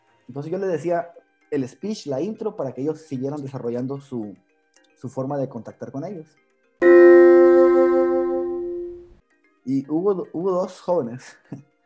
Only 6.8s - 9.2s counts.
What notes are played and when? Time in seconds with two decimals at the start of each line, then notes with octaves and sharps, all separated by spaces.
6.82 C4 F4 A#6